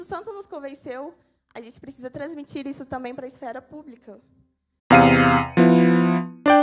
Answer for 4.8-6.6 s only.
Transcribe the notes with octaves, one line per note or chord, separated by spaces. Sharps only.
E2 C3 F5 C#7 D#7
F3 B3 E4
D4 D5 G5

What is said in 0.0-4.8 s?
Santo nos convenceu, a gente precisa transmitir isso também para a esfera pública.